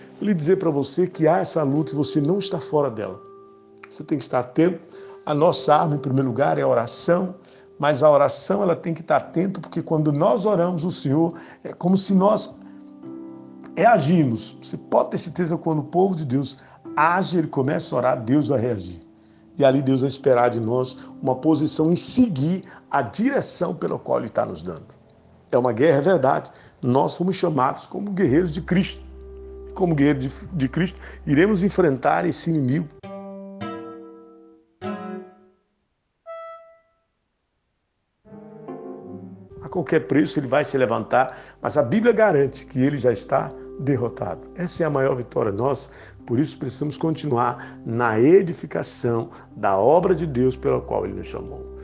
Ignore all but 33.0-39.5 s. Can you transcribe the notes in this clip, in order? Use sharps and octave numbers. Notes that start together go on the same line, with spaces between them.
G3
A#3 E4
F#3 G#3 E4
E5
D#3 G#3 A3
C4 F4 F#4
G#2 F#3 G3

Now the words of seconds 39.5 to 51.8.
A qualquer preço ele vai se levantar, mas a Bíblia garante que ele já está derrotado. Essa é a maior vitória nossa, por isso precisamos continuar na edificação da obra de Deus pela qual ele nos chamou.